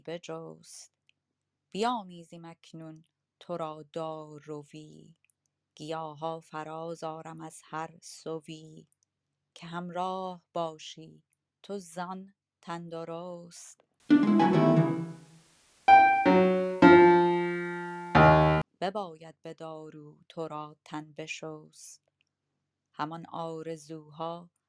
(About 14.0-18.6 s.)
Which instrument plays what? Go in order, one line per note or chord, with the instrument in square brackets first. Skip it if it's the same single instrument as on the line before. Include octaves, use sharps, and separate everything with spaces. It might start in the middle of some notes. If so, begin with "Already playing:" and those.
[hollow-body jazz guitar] D4
G#3 E4
A2 F#3 A#3 F#4 B4 G#5
E2 D#3 G3 A3 E4
C#3 E3
[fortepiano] G5
F#3
F3
D#2